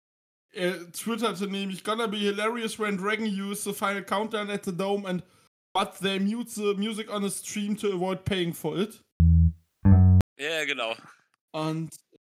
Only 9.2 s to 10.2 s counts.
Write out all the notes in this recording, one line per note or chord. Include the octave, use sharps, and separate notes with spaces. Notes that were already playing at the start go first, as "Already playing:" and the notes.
Already playing: E2
G2
F#2